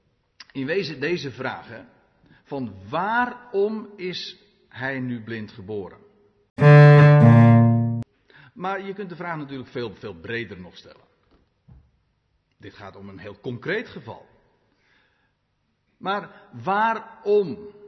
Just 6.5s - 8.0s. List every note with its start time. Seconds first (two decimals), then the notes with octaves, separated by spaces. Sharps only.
6.60 D3
7.22 A#2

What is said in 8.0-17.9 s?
Maar je kunt de vraag natuurlijk veel, veel breder nog stellen. Dit gaat om een heel concreet geval. Maar waarom?